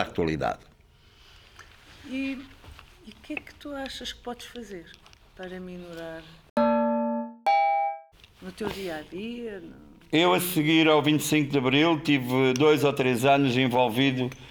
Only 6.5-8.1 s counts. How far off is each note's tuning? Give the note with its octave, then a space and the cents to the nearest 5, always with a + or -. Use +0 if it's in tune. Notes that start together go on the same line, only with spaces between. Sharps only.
A#3 +0 D5 +0 A5 +0
E5 -15 G5 +40